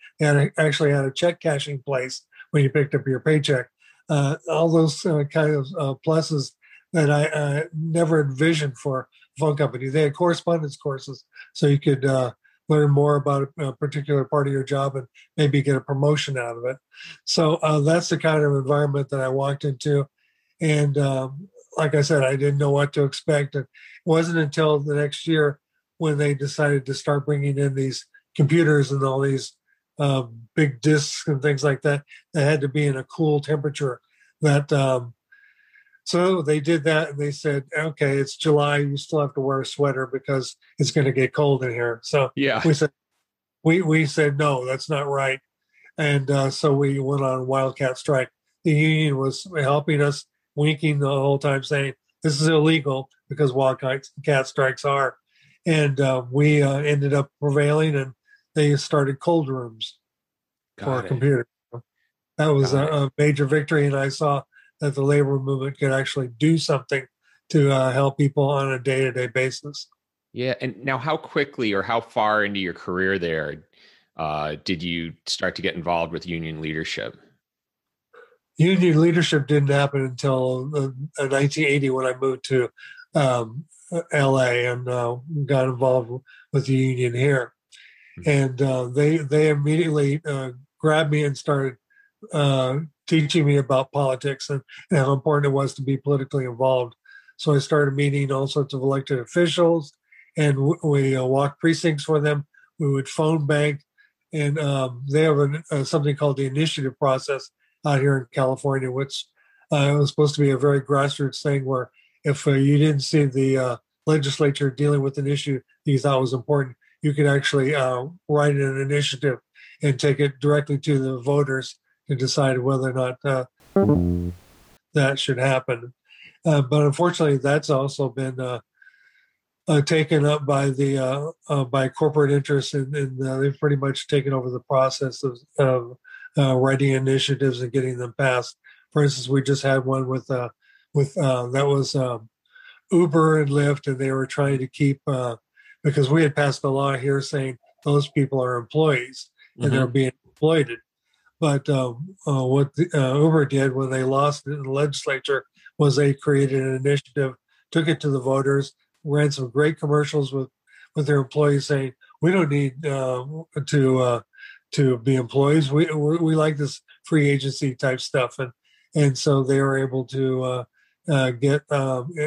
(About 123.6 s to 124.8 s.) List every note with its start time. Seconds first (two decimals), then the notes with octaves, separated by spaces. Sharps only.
123.76 G3
123.83 G#2
123.89 D3
123.95 F2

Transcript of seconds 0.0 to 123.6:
They had a, actually had a check cashing place when you picked up your paycheck. Uh, all those uh, kind of uh, pluses that I never envisioned for phone company. They had correspondence courses, so you could uh, learn more about a particular part of your job and maybe get a promotion out of it. So uh, that's the kind of environment that I walked into. And um, like I said, I didn't know what to expect. And it wasn't until the next year when they decided to start bringing in these computers and all these uh, big disks and things like that that had to be in a cool temperature that um, so they did that and they said, okay, it's July. You still have to wear a sweater because it's going to get cold in here. So yeah, we said, we, we said, no, that's not right. And uh, so we went on wildcat strike. The union was helping us, winking the whole time, saying this is illegal because wildcat strikes are. And uh, we uh, ended up prevailing and they started cold rooms. Got for it. a computer. That was a, a, major victory, and I saw that the labor movement could actually do something to uh, help people on a day to day basis. Yeah, and now how quickly or how far into your career there uh, did you start to get involved with union leadership? Union leadership didn't happen until uh, 1980 when I moved to um, LA and uh, got involved with the union here. Mm-hmm. And uh, they they immediately uh, grabbed me and started uh, teaching me about politics and, and, how important it was to be politically involved. So I started meeting all sorts of elected officials, and w- we uh, walked precincts for them. We would phone bank, and um, they have uh, something called the initiative process out here in California, which uh, was supposed to be a very grassroots thing where if uh, you didn't see the uh, legislature dealing with an issue that you thought was important, you could actually uh, write an initiative and take it directly to the voters to decide whether or not uh,